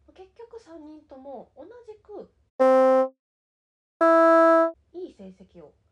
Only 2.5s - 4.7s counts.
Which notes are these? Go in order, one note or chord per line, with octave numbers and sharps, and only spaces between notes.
C4
E4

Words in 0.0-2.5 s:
結局3人とも同じく